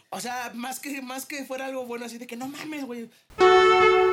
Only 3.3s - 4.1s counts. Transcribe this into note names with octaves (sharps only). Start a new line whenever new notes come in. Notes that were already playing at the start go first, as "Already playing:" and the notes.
F#4 A4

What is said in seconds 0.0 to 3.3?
O sea, más que, más que fuera algo bueno así de que no mames, güey.